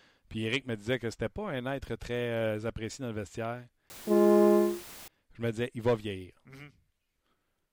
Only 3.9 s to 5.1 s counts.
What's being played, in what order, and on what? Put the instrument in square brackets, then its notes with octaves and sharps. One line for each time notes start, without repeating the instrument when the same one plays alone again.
[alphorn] G#3 [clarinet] F4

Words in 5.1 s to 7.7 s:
Je me disais, il va vieillir. Mm-hmm.